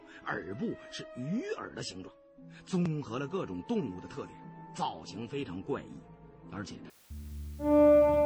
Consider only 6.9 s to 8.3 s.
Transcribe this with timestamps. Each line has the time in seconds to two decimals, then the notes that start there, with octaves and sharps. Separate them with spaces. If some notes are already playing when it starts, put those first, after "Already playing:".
7.10 D2
7.63 D4